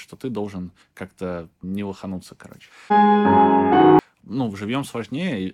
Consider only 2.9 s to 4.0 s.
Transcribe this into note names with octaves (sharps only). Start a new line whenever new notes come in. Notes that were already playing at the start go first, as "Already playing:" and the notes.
Already playing: G#3 G#4 G#5
F#2
D#3 F#4 F#5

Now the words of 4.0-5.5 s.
ну, в живьем сложнее.